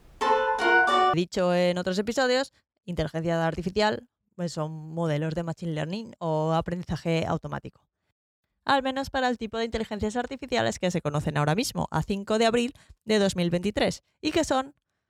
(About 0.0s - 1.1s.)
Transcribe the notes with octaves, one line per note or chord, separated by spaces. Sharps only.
A4 B4 C5 A5
F4 A#4 F#5
F#4 D5 D6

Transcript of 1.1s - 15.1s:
dicho en otros episodios, inteligencia artificial pues son modelos de machine learning o aprendizaje automático. Al menos para el tipo de inteligencias artificiales que se conocen ahora mismo, a 5 de abril de 2023, y que son